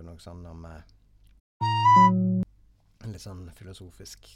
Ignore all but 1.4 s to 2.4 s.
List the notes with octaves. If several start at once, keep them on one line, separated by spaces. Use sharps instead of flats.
A2 A#5
B5
F#3